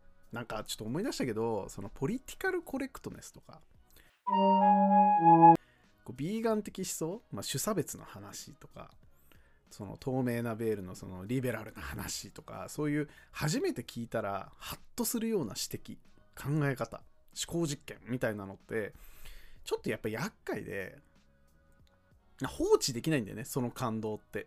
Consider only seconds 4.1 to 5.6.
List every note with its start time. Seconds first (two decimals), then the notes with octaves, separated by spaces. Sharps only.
4.26 B5
4.30 G3 A#5
4.60 G#5
4.89 G#5
5.19 E3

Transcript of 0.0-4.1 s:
なんかちょっと思い出したけどそのポリティカルコレクトネスとか